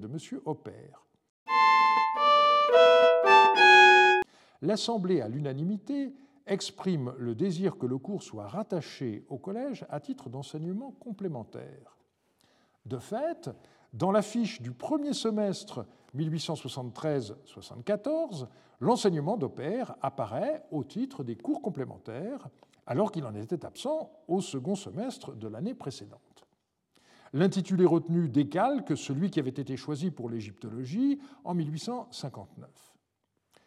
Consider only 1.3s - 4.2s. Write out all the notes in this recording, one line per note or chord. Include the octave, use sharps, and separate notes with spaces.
A5 C6
D5
B4 E5
G4 A5
F#4 G#5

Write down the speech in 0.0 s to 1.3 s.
de M. Hopper.